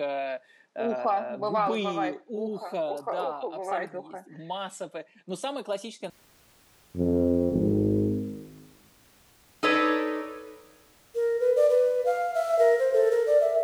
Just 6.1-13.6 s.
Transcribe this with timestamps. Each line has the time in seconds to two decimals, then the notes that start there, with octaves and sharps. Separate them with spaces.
6.96 F2
7.52 G#1
9.63 D#4 A4 B4 C#5 D5
11.15 A#4
11.40 B4
11.56 D5
11.70 B4
12.06 F5
12.35 E5
12.59 A#4
12.79 C5
12.94 A4
13.11 A#4
13.27 D5
13.41 E5